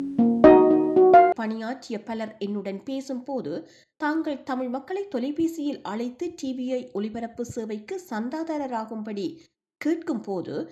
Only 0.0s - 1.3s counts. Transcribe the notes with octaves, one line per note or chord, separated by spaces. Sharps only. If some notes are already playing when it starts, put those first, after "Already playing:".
Already playing: C#4
A#3
D#4 F#4 D#5
D#4
F#4
F5